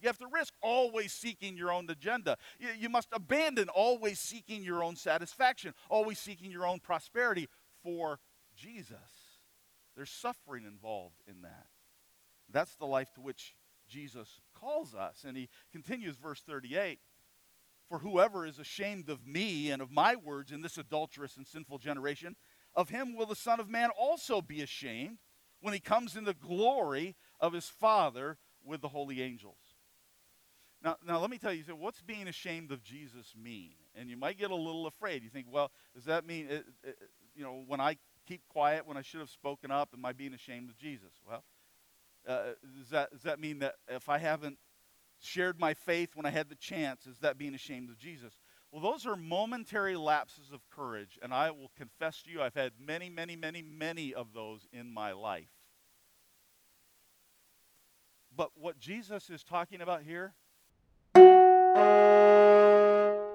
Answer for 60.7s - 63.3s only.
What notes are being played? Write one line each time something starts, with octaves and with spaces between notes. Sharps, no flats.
F#4
G#3